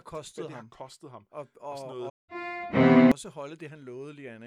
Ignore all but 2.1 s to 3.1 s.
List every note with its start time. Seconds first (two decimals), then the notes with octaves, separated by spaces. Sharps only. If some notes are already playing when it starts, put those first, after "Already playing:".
2.31 F4
2.72 C3 D#3 E3 B3